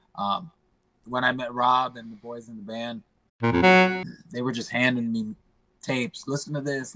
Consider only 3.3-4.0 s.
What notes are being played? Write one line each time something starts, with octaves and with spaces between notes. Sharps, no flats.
A#2
F2
F#3